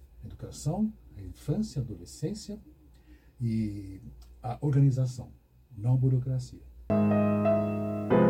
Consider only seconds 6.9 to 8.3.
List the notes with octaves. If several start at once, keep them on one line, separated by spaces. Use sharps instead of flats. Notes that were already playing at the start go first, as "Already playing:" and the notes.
Already playing: G#2 D#3 G#3 E5
D#5
E5
C3 F3 G#3 B4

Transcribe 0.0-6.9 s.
A educação, a infância, a adolescência e a organização, não a burocracia.